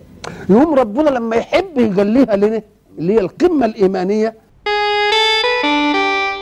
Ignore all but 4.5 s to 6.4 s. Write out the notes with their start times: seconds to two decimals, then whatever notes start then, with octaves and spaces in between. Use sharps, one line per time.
4.67 G#4
5.12 A4
5.44 B4
5.63 D4
5.94 G4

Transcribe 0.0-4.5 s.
يقوم ربنا لما يحب يجليها لنا اللي هي القمة الإيمانية